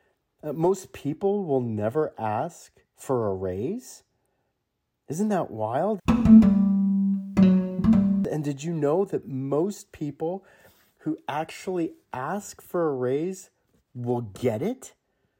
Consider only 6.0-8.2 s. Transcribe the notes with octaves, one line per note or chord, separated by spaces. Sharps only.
B3
A3
G3
G3
F#3
A3
G3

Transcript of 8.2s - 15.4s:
And did you know that most people who actually ask for a raise will get it?